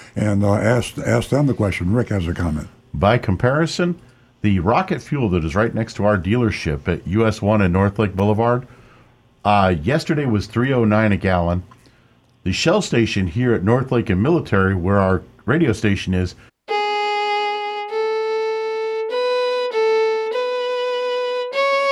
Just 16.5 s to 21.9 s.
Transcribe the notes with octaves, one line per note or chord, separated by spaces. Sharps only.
G#4
A4
B4
A4
B4
C#5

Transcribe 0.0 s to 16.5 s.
and uh, ask, ask them the question. Rick has a comment. By comparison, the rocket fuel that is right next to our dealership at US One and North Lake Boulevard, uh, yesterday was 309 a gallon. The Shell station here at North Lake and Military, where our radio station is,